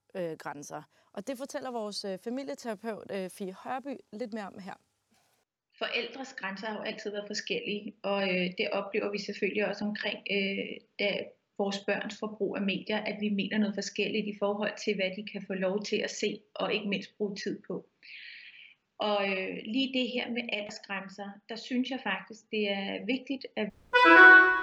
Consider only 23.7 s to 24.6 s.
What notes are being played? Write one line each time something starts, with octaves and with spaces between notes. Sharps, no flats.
B4
E4
F#4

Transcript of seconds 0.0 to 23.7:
Øh, grænser. og det fortæller vores øh, familieterapeut, øh, Fie Hørby, lidt mere om her. forældres grænser har jo altid været forskellige, og øh, det oplever vi selvfølgelig også omkring øh, da vores børns forbrug af medier, at vi mener noget forskelligt i forhold til, hvad de kan få lov til at se, og ikke mindst bruge tid på. Og øh, lige det her med aldersgrænser, der synes jeg faktisk, det er vigtigt, at